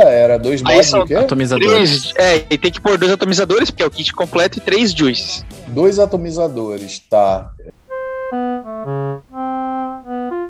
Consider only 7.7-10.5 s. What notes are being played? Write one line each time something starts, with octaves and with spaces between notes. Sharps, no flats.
C5
B3
A3
C#3
C4
B3
F4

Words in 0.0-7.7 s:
Era dois mods de quê? Atomizadores. Três, é, e tem que pôr dois atomizadores, porque é o kit completo, e três juices. Dois atomizadores, tá.